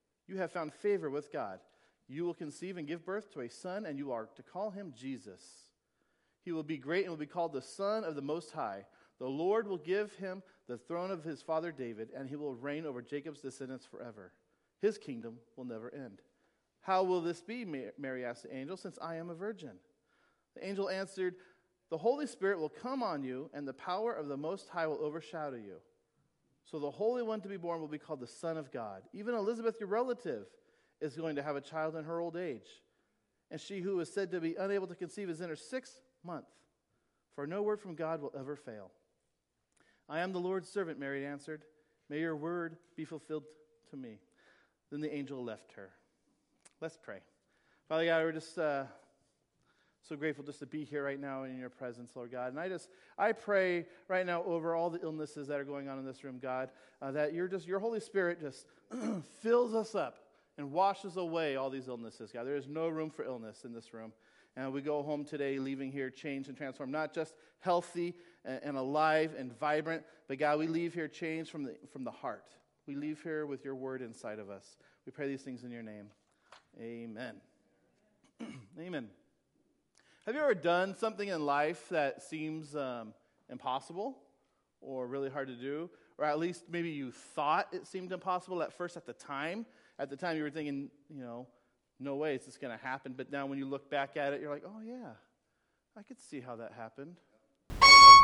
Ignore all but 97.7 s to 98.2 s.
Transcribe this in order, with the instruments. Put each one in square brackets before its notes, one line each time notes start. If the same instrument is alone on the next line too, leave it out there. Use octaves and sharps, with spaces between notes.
[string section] C#6